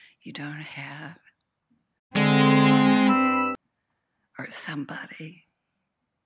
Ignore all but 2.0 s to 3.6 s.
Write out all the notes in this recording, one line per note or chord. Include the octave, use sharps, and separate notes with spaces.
D3 G#3 C4
G2 B5 E6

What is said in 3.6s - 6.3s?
Or somebody?